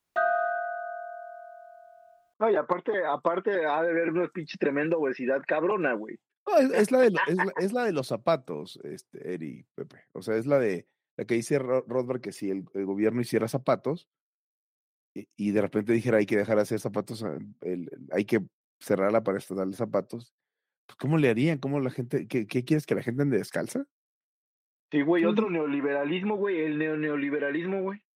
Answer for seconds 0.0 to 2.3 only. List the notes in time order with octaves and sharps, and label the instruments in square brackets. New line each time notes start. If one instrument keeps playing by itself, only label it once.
[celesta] E5 F5 D#6 F#6 G6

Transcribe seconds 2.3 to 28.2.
No, y aparte, aparte ha de haber una pinche tremenda obesidad cabrona, güey. No, es, es la de, es, la, es la de los zapatos, este, Eri, Pepe. O sea, es la de la que dice Ro- Rothbard que si el, el gobierno hiciera zapatos y, y de repente dijera hay que dejar de hacer zapatos, el- el- hay que cerrar la para estatal de zapatos, pues, ¿cómo le harían? ¿Cómo la gente, qué, qué quieres que la gente ande descalza? Sí, güey, otro neoliberalismo, güey, el neo neoliberalismo, güey.